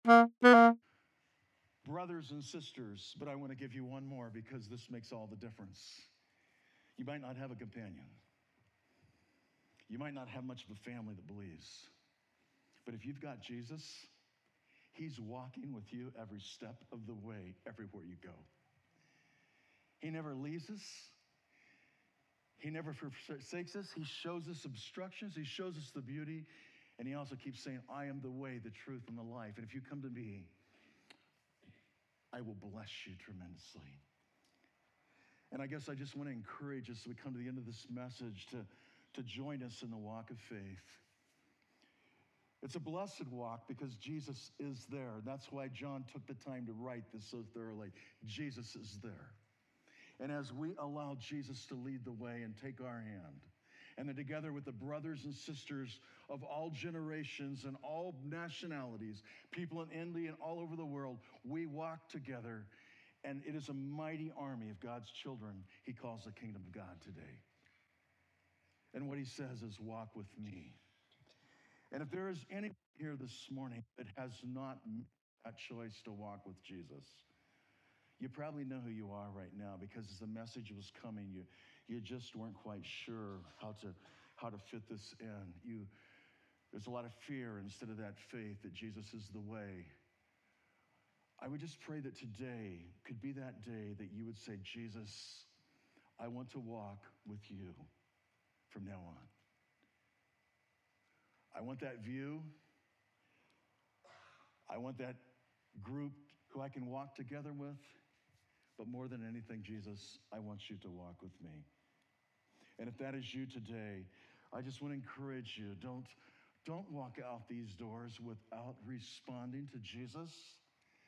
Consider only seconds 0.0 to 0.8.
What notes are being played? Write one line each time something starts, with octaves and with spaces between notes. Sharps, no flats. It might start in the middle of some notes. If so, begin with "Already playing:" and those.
A#3
B3
A#3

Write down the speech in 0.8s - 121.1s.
Brothers and sisters, but I want to give you one more because this makes all the difference. You might not have a companion. You might not have much of a family that believes. But if you've got Jesus, He's walking with you every step of the way, everywhere you go. He never leaves us, he never forsakes us. He shows us obstructions. He shows us the beauty. And he also keeps saying, I am the way, the truth, and the life. And if you come to me, I will bless you tremendously. And I guess I just want to encourage us as we come to the end of this message to, to join us in the walk of faith. It's a blessed walk because Jesus is there. That's why John took the time to write this so thoroughly. Jesus is there. And as we allow Jesus to lead the way and take our hand, and then together with the brothers and sisters of all generations and all nationalities, people in India and all over the world, we walk together. And it is a mighty army of God's children he calls the kingdom of God today. And what he says is, Walk with me. And if there is anyone here this morning that has not made that choice to walk with Jesus, you probably know who you are right now because as the message was coming, you, you just weren't quite sure how to, how to fit this in. You, there's a lot of fear instead of that faith that Jesus is the way. I would just pray that today could be that day that you would say, Jesus, I want to walk with you from now on. I want that view. I want that group who I can walk together with. But more than anything, Jesus, I want you to walk with me. And if that is you today, I just want to encourage you don't, don't walk out these doors without responding to Jesus